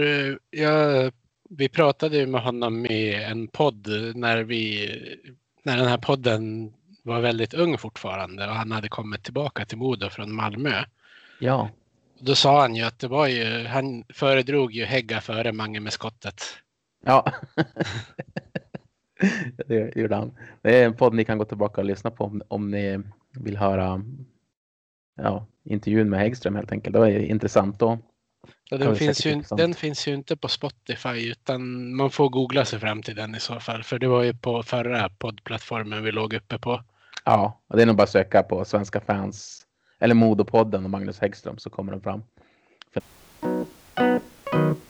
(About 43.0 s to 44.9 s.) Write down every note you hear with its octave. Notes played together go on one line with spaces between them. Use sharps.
F#3 B3 D#4
F#3 B3 D#4 D#5 F#5
C#5
D#3 F#3 B3 B4 D#5